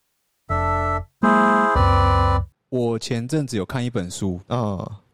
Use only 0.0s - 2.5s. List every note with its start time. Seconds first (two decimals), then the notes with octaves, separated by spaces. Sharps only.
0.50 F1 D4 A4 E5
1.23 F#3 G#3 A#3 E4 G#4 C5
1.75 C#2 F#2 C4 B4 D5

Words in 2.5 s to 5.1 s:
我前阵子有看一本书，啊，